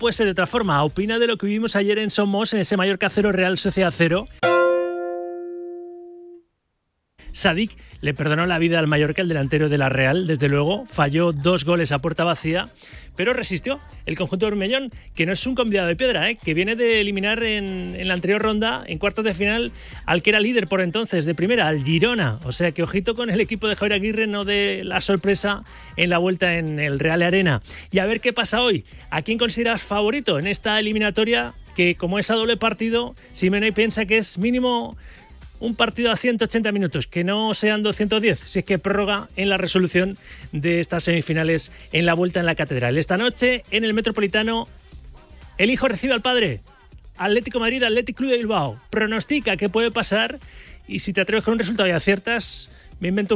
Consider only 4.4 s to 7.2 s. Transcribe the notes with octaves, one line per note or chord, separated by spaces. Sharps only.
F4 C5 E5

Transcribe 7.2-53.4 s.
Sadik le perdonó la vida al Mallorca, el delantero de la Real, desde luego. Falló dos goles a puerta vacía pero resistió el conjunto Bermellón, que no es un convidado de piedra, ¿eh? que viene de eliminar en, la anterior ronda, en cuartos de final, al que era líder por entonces de primera, al Girona. O sea que ojito con el equipo de Javier Aguirre, no de la sorpresa en la vuelta en el Real Arena. Y a ver qué pasa hoy. ¿A quién consideras favorito en esta eliminatoria? Que como es a doble partido, Simeone piensa que es mínimo un partido a 180 minutos, que no sean 210, si es que prórroga en la resolución de estas semifinales en la vuelta en la catedral. Esta noche en el Metropolitano, el hijo recibe al padre. Atlético Madrid, Atlético Club de Bilbao. Pronostica qué puede pasar y si te atreves con un resultado y aciertas, me invento